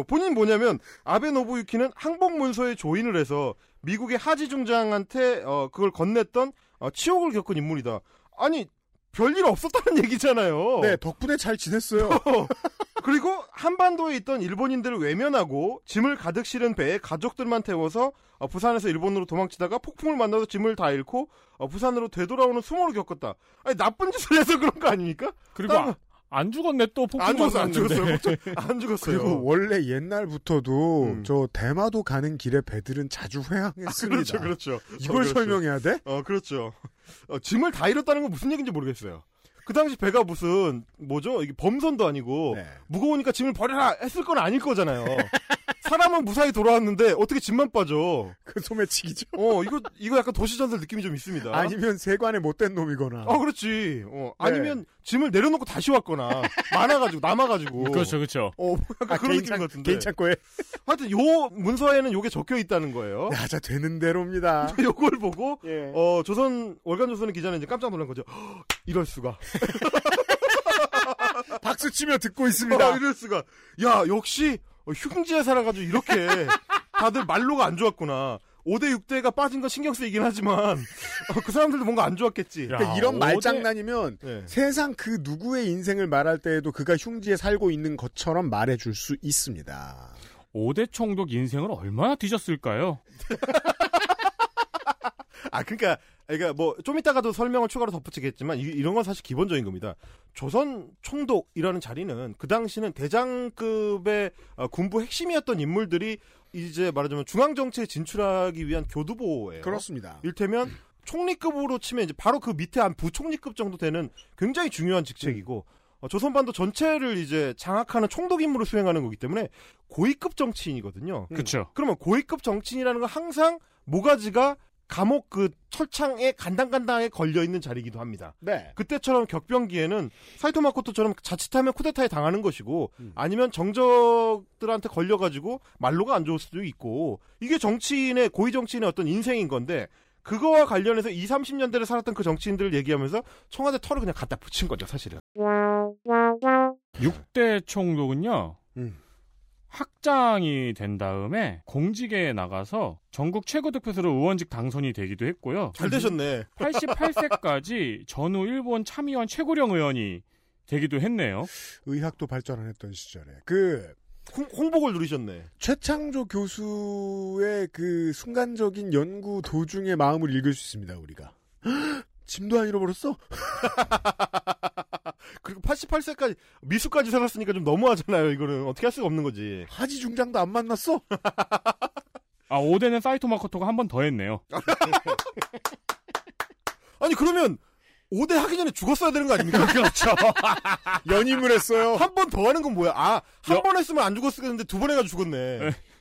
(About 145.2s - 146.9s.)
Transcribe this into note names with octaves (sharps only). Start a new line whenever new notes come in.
G#3
A#3
C4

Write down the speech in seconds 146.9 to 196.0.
6대 총독은요. 음. 학장이 된 다음에 공직에 나가서 전국 최고 득표수로 의원직 당선이 되기도 했고요. 잘 되셨네. 88세까지 전후 일본 참의원 최고령 의원이 되기도 했네요. 의학도 발전 안 했던 시절에. 그, 홍, 홍복을 누리셨네. 최창조 교수의 그 순간적인 연구 도중의 마음을 읽을 수 있습니다, 우리가. 짐도 안 잃어버렸어? 그리고 88세까지 미수까지 살았으니까 좀 너무하잖아요. 이거는 어떻게 할 수가 없는 거지. 하지 중장도 안 만났어? 아, 5대는 사이토 마코토가 한 번 더 했네요. 아니 그러면 5대 하기 전에 죽었어야 되는 거 아닙니까? 그렇죠. 연임을 했어요. 한 번 더 하는 건 뭐야? 아, 한 번 했으면 안 죽었었는데 두 번 해가지고 죽었네.